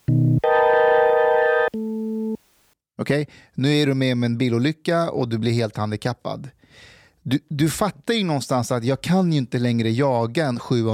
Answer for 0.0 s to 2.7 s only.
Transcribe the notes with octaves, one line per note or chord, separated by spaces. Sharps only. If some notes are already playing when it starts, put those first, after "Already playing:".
B2 D#3
A#4 B4 D#5 G5 A5
A3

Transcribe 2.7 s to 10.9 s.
Okej? Nu är du med om en bilolycka och du blir helt handikappad. Du, du fattar ju någonstans att jag kan ju inte längre jaga en sjua och